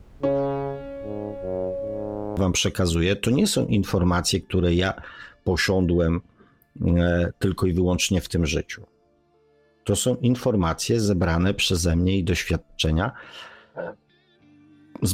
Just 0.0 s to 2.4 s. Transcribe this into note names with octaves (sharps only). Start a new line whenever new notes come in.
C#3 C#4
G#2
F#2
G#2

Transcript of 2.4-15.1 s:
Wam przekazuję. To nie są informacje, które ja posiądłem e, tylko i wyłącznie w tym życiu. To są informacje zebrane przeze mnie i doświadczenia z